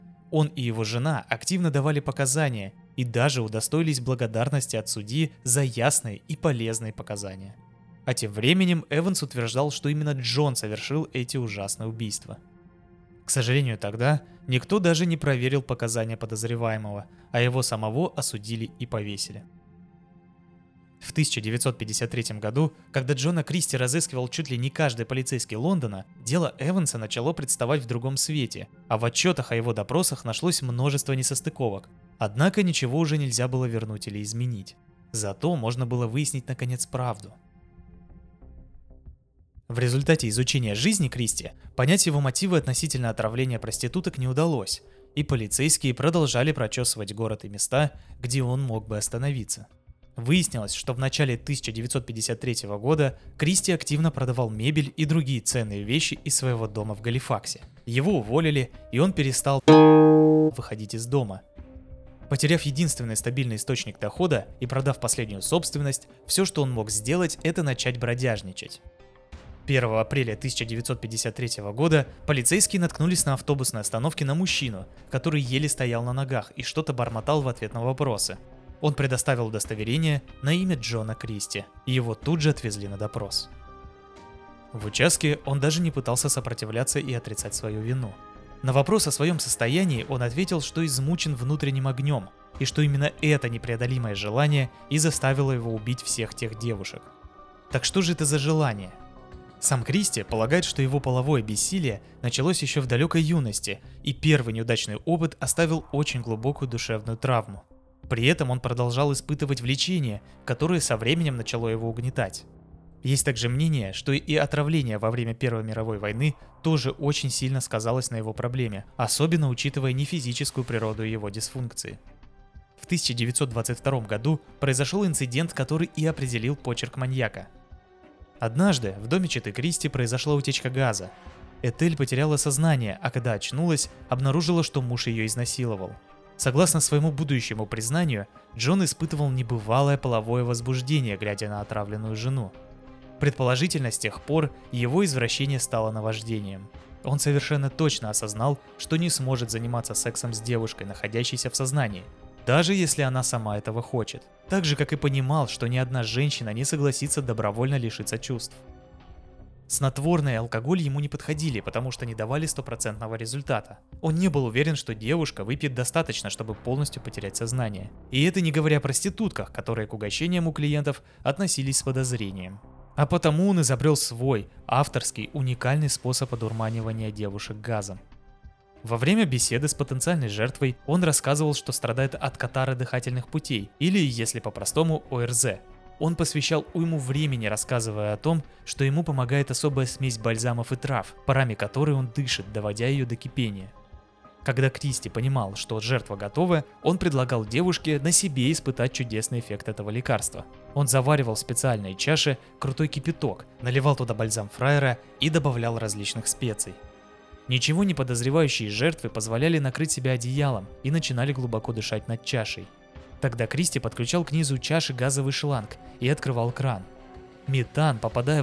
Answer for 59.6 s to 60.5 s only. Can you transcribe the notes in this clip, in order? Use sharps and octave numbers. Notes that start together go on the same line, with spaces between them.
D#3 G#5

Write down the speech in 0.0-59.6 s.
Он и его жена активно давали показания и даже удостоились благодарности от судьи за ясные и полезные показания. А тем временем Эванс утверждал, что именно Джон совершил эти ужасные убийства. К сожалению, тогда никто даже не проверил показания подозреваемого, а его самого осудили и повесили. В 1953 году, когда Джона Кристи разыскивал чуть ли не каждый полицейский Лондона, дело Эванса начало представать в другом свете, а в отчетах о его допросах нашлось множество несостыковок. Однако ничего уже нельзя было вернуть или изменить. Зато можно было выяснить наконец правду. В результате изучения жизни Кристи понять его мотивы относительно отравления проституток не удалось, и полицейские продолжали прочесывать город и места, где он мог бы остановиться. Выяснилось, что в начале 1953 года Кристи активно продавал мебель и другие ценные вещи из своего дома в Галифаксе. Его уволили, и он перестал